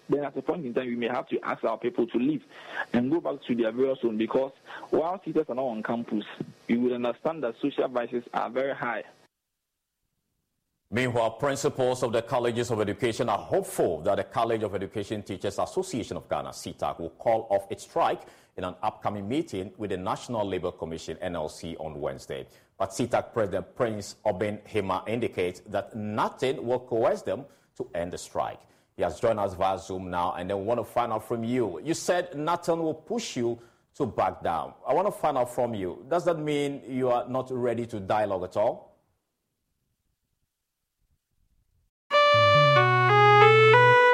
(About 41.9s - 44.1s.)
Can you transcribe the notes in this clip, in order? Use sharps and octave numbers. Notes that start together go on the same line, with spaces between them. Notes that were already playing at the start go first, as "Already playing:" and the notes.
D5
A2
G#2
D3
C#3
B2 F#4
G#4
A4
B4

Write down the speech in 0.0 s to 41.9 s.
Then at a point in time, we may have to ask our people to leave and go back to their various home because while teachers are not on campus, we would understand that social vices are very high Meanwhile, principals of the colleges of education are hopeful that the College of Education Teachers Association of Ghana, CETAG, will call off its strike in an upcoming meeting with the National Labour Commission, NLC, on Wednesday. But CETAG President Prince Obeng-Hemeng indicates that nothing will coerce them to end the strike. He has joined us via Zoom now, and I want to find out from you. You said nothing will push you to back down. I want to find out from you. Does that mean you are not ready to dialogue at all?